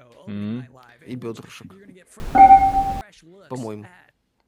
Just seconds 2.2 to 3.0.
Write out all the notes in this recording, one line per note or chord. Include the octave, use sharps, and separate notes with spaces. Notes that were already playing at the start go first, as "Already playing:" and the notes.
C#4 G5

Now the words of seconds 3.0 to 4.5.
по-моему.